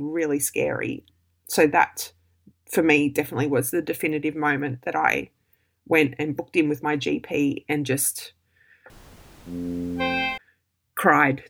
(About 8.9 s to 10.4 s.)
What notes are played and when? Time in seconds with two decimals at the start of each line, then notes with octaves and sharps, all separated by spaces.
9.47 F2
9.99 A3 C5 G5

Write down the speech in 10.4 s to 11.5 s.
cried